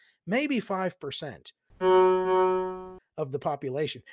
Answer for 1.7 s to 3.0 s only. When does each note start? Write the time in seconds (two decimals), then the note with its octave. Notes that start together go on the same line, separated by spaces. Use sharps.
1.81 F#3
2.25 F#3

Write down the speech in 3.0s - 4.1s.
of the population.